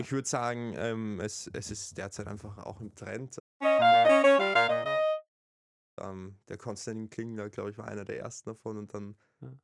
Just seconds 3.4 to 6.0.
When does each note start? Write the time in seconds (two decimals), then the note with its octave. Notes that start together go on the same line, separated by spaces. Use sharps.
3.62 C#4 D#5
3.78 A#2 F5
3.93 A#2
4.03 D#5
4.08 C#4
4.23 C#4 C#5
4.39 G3 F5
4.54 A#2 F5
4.69 A#2 D#5
4.84 C#3 D#5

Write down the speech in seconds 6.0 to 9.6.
Ähm, der Konstantin Klingler, glaube ich, war einer der ersten davon und dann, ja.